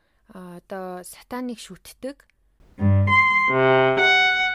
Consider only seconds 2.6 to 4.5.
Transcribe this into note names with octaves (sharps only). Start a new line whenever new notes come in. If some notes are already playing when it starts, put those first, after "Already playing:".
G2
C6
C3
F#5